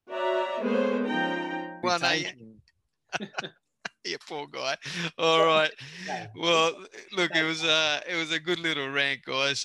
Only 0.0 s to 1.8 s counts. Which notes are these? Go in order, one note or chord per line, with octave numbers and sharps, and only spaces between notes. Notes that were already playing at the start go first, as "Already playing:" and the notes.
F#4 C#5 D5 E5 A#5
G#3 A#3 B3 A4 C5 C#5
F3 C#4 D#4 G5 A#5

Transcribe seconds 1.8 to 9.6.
1 a.m. you poor guy. All right. Well, look, it was a it was a good little rant, guys.